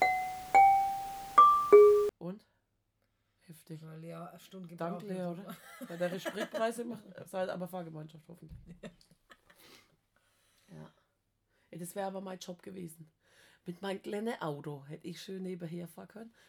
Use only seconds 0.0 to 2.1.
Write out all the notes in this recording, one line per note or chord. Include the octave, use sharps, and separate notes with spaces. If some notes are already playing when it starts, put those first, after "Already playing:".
F#5
G5
D6
G#4